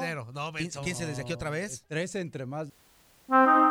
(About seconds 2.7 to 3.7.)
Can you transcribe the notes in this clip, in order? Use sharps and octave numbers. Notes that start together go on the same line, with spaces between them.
C4
D#4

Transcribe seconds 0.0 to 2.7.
de enero. No, 15, menso. 15 desde aquí otra vez. 13 entre más